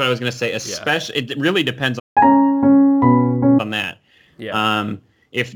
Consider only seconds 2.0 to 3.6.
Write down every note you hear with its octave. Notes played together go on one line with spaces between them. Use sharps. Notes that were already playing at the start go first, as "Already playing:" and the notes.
G#5
C#4 A#5
C#4
B2 B5
C#4